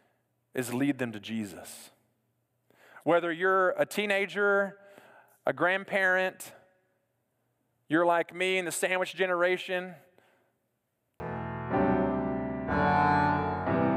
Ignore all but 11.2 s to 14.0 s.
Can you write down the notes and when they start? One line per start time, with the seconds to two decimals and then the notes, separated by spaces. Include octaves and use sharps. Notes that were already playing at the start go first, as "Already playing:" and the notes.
Already playing: E2 B2 A3
11.70 D2 C3 F#3 G3 D4 G4
12.68 F#1 F#2 D3 F#3
13.66 C3 E3 G3 B3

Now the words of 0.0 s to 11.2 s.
is lead them to Jesus. Whether you're a teenager, a grandparent, you're like me in the sandwich generation,